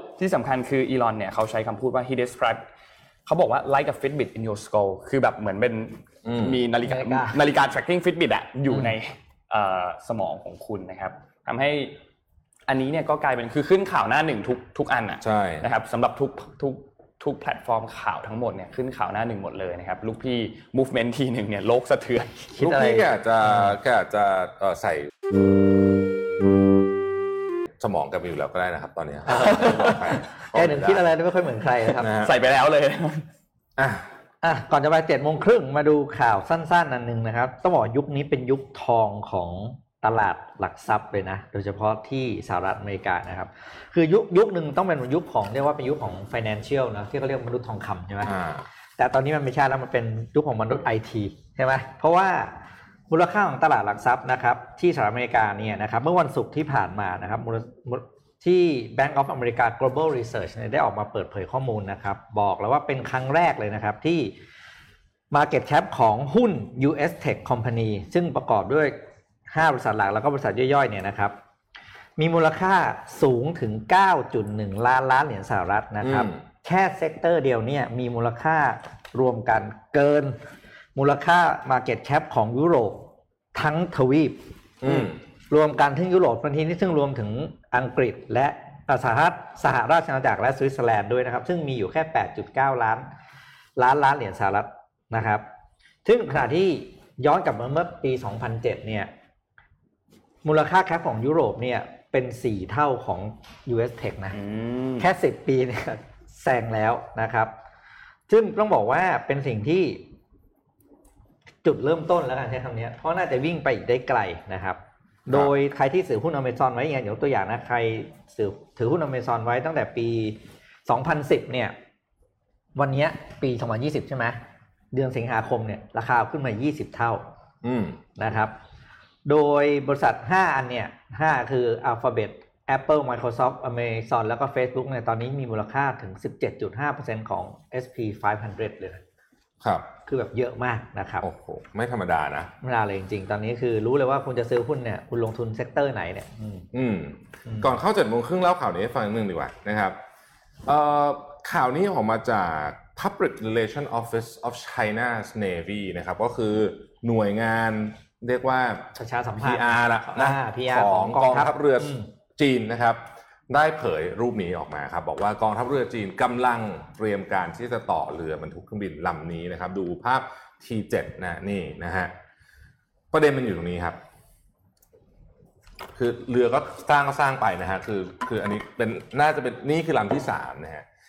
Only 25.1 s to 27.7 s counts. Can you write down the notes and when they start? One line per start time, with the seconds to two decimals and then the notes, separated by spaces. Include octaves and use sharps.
25.23 G4
25.32 G2 A#4
26.41 G2 G4
27.49 F4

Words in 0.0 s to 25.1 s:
ที่สำคัญคืออีลอนเนี่ยเขาใช้คำพูดว่า he described เขาบอกว่า like a Fitbit in your skull คือแบบเหมือนเป็น อืมมีนาฬิกานาฬิกานาฬิกา tracking Fitbit อะอยู่ใน เอ่อสมองของคุณนะครับทำให้อันนี้เนี่ยก็กลายเป็นคือขึ้นข่าวหน้าหนึ่งทุกทุกอันอะใช่นะครับสำหรับทุกทุกทุกแพลตฟอร์มข่าวทั้งหมดเนี่ยขึ้นข่าวหน้าหนึ่งหมดเลยนะครับลูกพี่ movement ทีหนึ่งเนี่ยโลกสะเทือน คิดลูกอะไรพี่แกอาจจะแกอาจจะเอ่อใส่